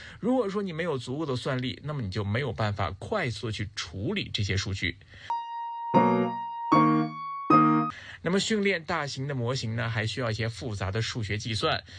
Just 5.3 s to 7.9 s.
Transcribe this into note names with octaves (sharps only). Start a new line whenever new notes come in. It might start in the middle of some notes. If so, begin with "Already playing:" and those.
Already playing: A#5
B2 F#3 A#3 A#5
D#3 A#3 C#6
D#3 A#3 D#6